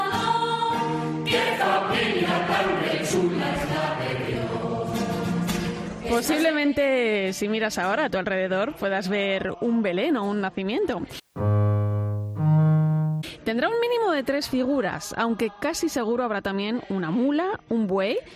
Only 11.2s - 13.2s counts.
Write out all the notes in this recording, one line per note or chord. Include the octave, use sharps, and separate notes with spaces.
G#2
D#3